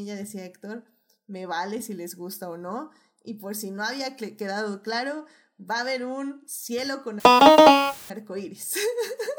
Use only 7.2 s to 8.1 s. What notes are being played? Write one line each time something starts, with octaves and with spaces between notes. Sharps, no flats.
B3
C#4
D#4
D#4
C#4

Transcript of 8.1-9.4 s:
arcoíris.